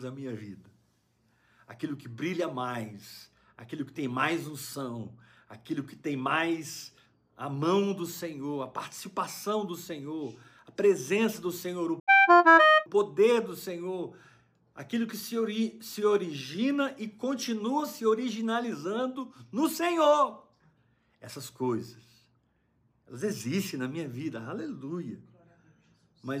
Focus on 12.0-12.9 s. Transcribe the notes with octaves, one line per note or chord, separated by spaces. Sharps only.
G5
F4
E4
D#5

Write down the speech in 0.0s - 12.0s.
da minha vida. Aquilo que brilha mais, aquilo que tem mais unção, aquilo que tem mais a mão do Senhor, a participação do Senhor, presença do Senhor, o